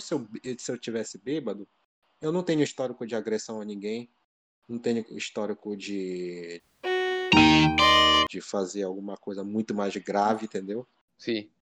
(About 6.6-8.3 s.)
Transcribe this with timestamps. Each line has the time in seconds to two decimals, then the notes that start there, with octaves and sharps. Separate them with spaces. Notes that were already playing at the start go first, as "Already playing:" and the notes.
6.84 F#4
7.33 D#2 D#3 G5 A#5 D#7
7.79 D5 D#5 C6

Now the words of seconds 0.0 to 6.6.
se eu, se eu tivesse bêbado, eu não tenho histórico de agressão a ninguém, não tenho histórico de,